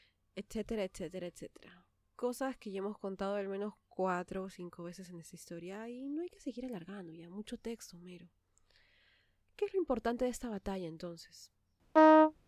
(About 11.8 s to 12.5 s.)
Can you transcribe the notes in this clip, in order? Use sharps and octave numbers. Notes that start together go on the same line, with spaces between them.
D#4